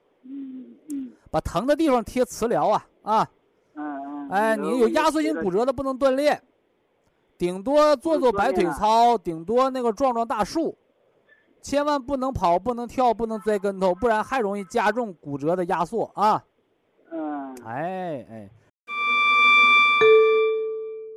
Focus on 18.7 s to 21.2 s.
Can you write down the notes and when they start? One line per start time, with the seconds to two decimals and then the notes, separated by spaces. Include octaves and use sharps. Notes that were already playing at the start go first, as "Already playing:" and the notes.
18.93 D6
20.01 A4